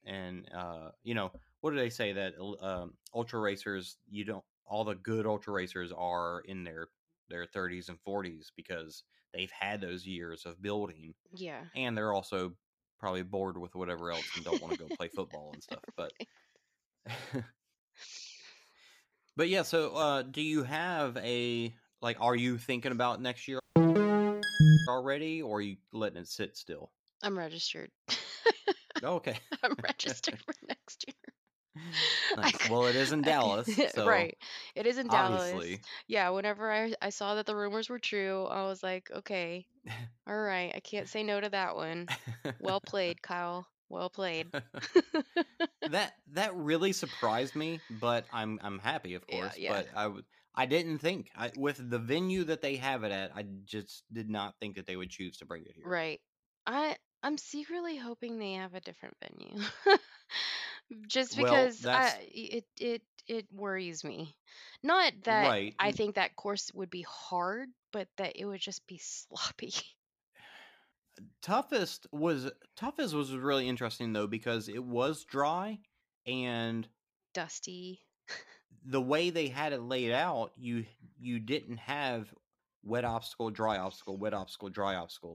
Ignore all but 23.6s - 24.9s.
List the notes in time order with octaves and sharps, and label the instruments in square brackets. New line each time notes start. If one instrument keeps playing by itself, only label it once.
[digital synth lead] E3
G#3
G#6
[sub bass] D#3